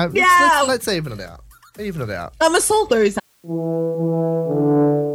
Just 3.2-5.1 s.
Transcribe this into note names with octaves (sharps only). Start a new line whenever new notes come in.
E3
E3
D3